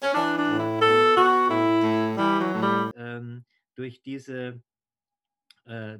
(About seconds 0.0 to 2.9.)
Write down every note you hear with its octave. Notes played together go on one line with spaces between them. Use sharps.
C#4
E3 D4
D4
A2
E4
B2 A4
B2 F#4
A2 E4
A2
E3 G3
F#3
A2
G3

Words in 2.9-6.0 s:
ähm, durch, diese, äh,